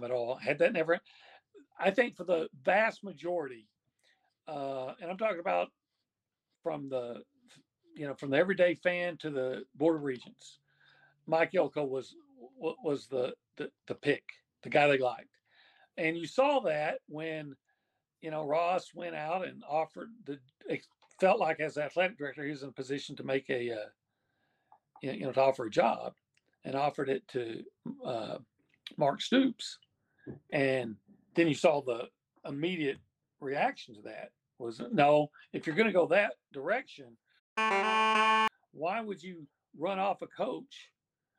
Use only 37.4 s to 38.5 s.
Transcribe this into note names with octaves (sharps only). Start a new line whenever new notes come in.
A3
G3
A3
A3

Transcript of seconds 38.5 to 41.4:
why would you run off a coach